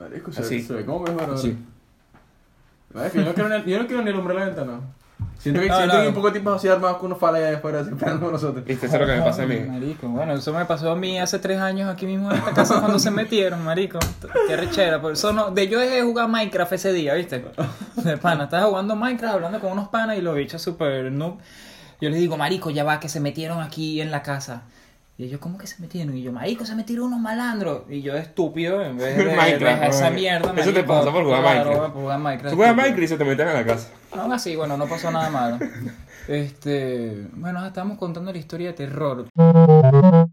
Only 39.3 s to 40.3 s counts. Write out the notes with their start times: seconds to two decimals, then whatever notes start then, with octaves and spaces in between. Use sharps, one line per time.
39.38 E3
39.53 E3
39.67 D#3
39.82 C3
39.92 C#3
40.02 F#3
40.11 E3